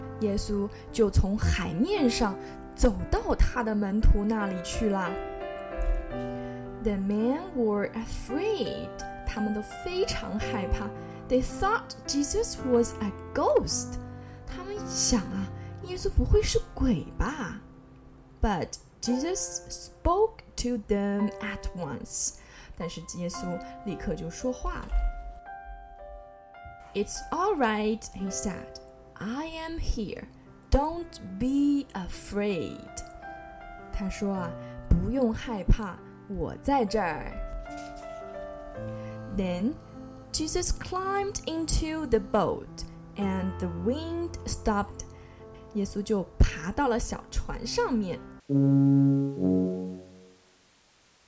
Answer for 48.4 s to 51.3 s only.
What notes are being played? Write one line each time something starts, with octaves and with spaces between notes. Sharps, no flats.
C#3
F#2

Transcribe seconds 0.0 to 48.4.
耶稣就从海面上走到他的门徒那里去了。The men were afraid. 他们都非常害怕。They thought Jesus was a ghost. 他们想啊，耶稣不会是鬼吧？But Jesus spoke to them at once. 但是耶稣立刻就说话了。It's all right, he said. I am here. Don't be afraid. 他说啊，不用害怕，我在这儿。Then Jesus climbed into the boat, and the wind stopped. 耶稣就爬到了小船上面。